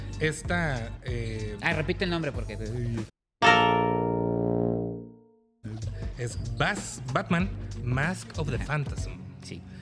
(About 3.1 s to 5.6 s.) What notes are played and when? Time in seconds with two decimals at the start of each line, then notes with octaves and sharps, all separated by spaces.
3.42 A#1 A#3 A4 A#4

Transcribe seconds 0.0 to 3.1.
esta... eh, Ah, repite el nombre porque...